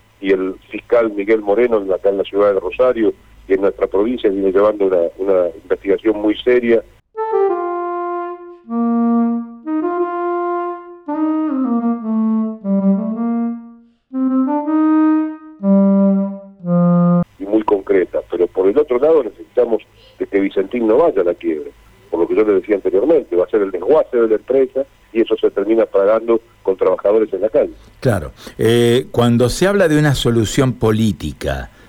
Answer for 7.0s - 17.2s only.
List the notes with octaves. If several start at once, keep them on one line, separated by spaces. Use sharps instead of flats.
A4
G4
F4
A#3
D#4
F4
F4
D4
D#4
C4
A#3
A#3
A3
G3
G3
A3
A#3
C4
C4
D4
D#4
G3
F3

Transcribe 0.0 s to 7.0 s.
y el fiscal Miguel Moreno, acá en la ciudad de Rosario y en nuestra provincia, viene llevando una, una investigación muy seria